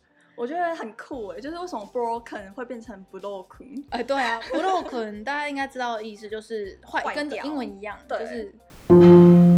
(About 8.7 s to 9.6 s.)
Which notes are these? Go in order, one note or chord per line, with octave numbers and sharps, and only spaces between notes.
F3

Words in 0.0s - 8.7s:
我觉得很酷诶，就是为什么 broken 会变成 broken？哎，对啊， broken 大家应该知道的意思就是坏，跟英文一样，就是